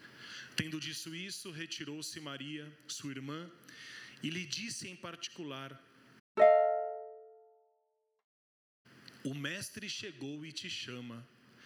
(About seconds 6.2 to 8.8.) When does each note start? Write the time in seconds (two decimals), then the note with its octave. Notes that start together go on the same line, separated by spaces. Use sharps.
6.37 A4 D#5 F5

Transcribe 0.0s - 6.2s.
Tendo dito isso, retirou-se Maria, sua irmã, e lhe disse em particular: